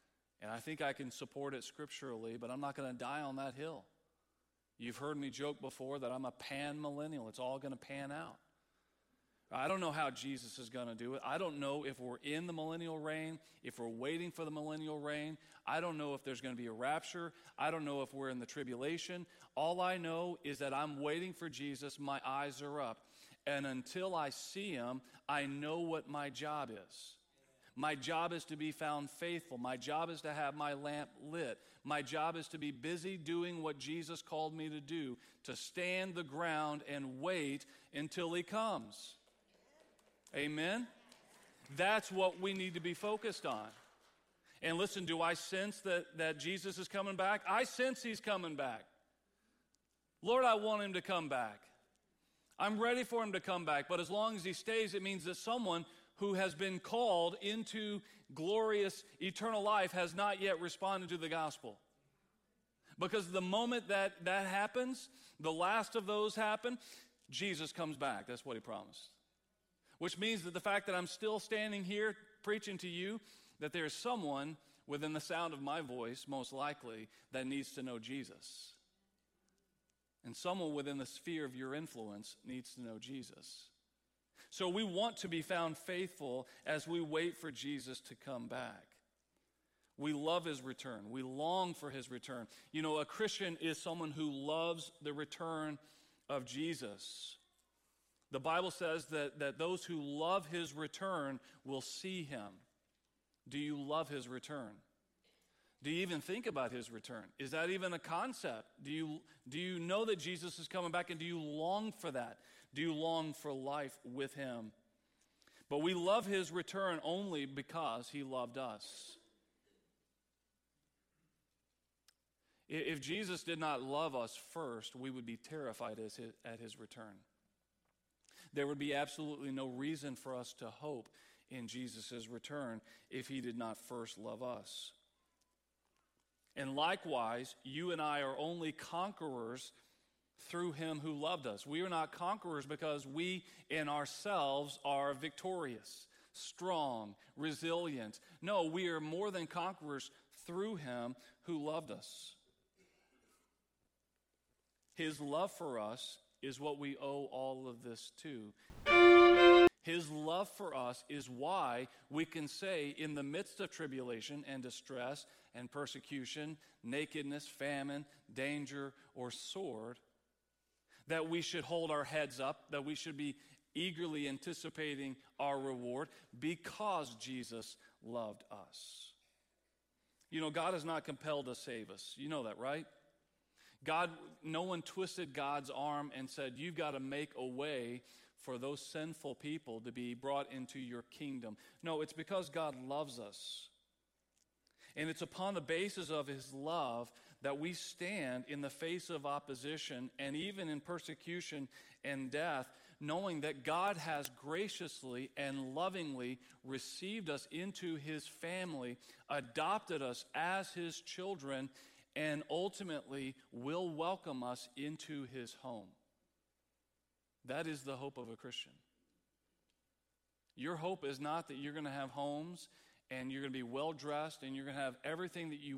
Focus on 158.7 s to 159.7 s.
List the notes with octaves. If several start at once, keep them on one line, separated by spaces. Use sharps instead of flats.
F4 D5
F4 C5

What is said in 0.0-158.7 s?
and I think I can support it scripturally, but I'm not going to die on that hill. You've heard me joke before that I'm a pan millennial. It's all going to pan out. I don't know how Jesus is going to do it. I don't know if we're in the millennial reign, if we're waiting for the millennial reign. I don't know if there's going to be a rapture. I don't know if we're in the tribulation. All I know is that I'm waiting for Jesus. My eyes are up. And until I see him, I know what my job is. My job is to be found faithful. My job is to have my lamp lit. My job is to be busy doing what Jesus called me to do, to stand the ground and wait until he comes. Amen? That's what we need to be focused on. And listen, do I sense that, that Jesus is coming back? I sense he's coming back. Lord, I want him to come back. I'm ready for him to come back, but as long as he stays, it means that someone who has been called into glorious eternal life has not yet responded to the gospel. Because the moment that that happens, the last of those happen, Jesus comes back. That's what he promised. Which means that the fact that I'm still standing here preaching to you, that there's someone within the sound of my voice, most likely, that needs to know Jesus. And someone within the sphere of your influence needs to know Jesus. So we want to be found faithful as we wait for Jesus to come back. We love his return. We long for his return. You know, a Christian is someone who loves the return of Jesus. The Bible says that, that those who love his return will see him. Do you love his return? Do you even think about his return? Is that even a concept? Do you, do you know that Jesus is coming back and do you long for that? Do you long for life with him? But we love his return only because he loved us. If Jesus did not love us first, we would be terrified at his return. There would be absolutely no reason for us to hope in Jesus' return if he did not first love us. And likewise, you and I are only conquerors through him who loved us. We are not conquerors because we in ourselves are victorious, strong, resilient. No, we are more than conquerors through him who loved us. His love for us is what we owe all of this to.